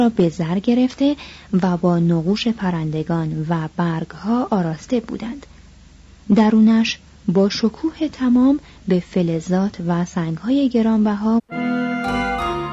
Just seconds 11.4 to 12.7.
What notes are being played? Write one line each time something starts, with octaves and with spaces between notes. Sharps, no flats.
E3 G#3 B3 F5
G#1 G3 G4 B4 D6
D2 F4 C#5 A#5 D#6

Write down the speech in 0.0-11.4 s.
را به زر گرفته و با نقوش پرندگان و برگها آراسته بودند. درونش با شکوه تمام به فلزات و سنگهای گرانبها